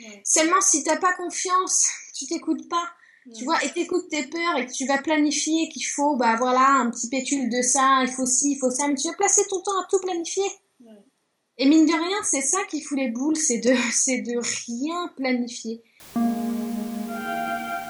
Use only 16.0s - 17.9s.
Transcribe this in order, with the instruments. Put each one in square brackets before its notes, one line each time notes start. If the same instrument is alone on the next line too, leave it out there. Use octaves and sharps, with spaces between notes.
[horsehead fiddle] G#3 [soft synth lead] A#3
[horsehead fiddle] F5 G5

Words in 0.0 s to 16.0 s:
Seulement, si t'as pas confiance, tu t'écoutes pas. Tu vois, et t'écoutes tes peurs et que tu vas planifier qu'il faut, bah voilà, un petit pétule de ça, il faut ci, il faut ça, mais tu vas placer ton temps à tout planifier. Et mine de rien, c'est ça qui fout les boules, c'est de, c'est de rien planifier.